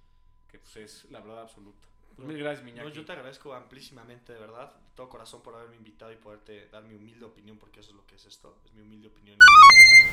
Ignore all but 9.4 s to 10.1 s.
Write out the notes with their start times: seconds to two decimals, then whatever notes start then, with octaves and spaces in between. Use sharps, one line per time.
9.41 F#6
9.48 D6
9.55 D#6
9.62 C#6
9.70 C7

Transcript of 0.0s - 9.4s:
Que pues es la verdad absoluta. Pues mil gracias, Miñaki. No, yo te agradezco amplísimamente, de verdad, de todo corazón por haberme invitado y poderte dar mi humilde opinión, porque eso es lo que es esto, es mi humilde opinión